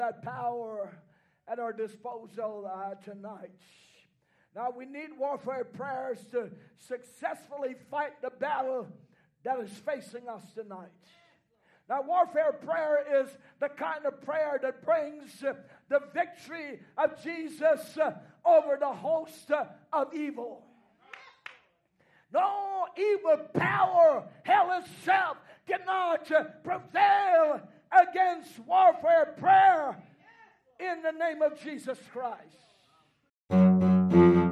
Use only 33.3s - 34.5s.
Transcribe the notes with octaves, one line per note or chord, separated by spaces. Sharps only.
F#2 F#3
F#2 F#3
F2 F3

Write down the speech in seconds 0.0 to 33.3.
that power at our disposal uh, tonight. Now we need warfare prayers to successfully fight the battle that is facing us tonight. Now, warfare prayer is the kind of prayer that brings the victory of Jesus over the host of evil. No evil power, hell itself, cannot prevail against warfare prayer in the name of Jesus Christ.